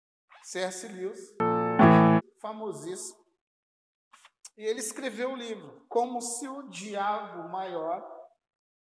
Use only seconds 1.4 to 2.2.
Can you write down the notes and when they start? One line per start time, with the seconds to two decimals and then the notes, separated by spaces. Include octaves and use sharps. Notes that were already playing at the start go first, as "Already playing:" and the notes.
Already playing: A#2 F3 A4
1.79 A2 E3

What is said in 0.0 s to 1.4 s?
C.S. Lewis,